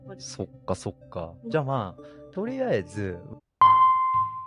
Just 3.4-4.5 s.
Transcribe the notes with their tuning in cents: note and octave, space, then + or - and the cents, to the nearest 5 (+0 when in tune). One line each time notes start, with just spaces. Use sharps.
C6 -10